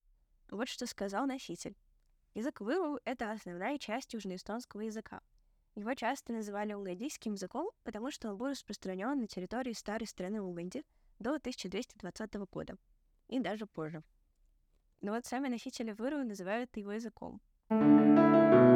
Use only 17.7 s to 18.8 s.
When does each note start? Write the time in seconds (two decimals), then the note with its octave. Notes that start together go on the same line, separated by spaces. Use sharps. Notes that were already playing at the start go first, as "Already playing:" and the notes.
Already playing: A3
17.81 D3
17.98 D3
18.16 E4
18.34 E4
18.52 B2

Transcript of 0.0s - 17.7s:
Вот что сказал носитель. Язык выру— это основная часть южноэстонского языка. Его часто называли угандийским языком, потому что он был распространен на территории старой страны Уганди до 1220 года и даже позже. Но вот сами носители выру называют его языком.